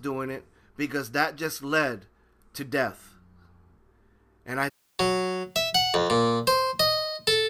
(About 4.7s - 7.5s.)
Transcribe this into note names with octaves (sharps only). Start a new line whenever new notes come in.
F#3
E5
F#5
F2
A#2
C5
D#5
A4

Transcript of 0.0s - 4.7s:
doing it because that just led to death. And I